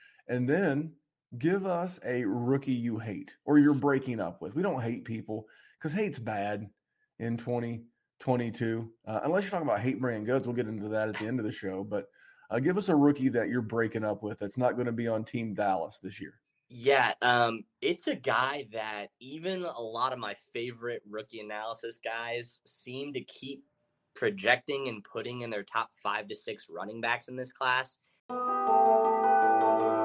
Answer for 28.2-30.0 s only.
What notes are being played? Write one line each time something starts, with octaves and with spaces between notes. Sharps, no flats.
B3
G4
A3
A3
G4
B4
A2
A3
A2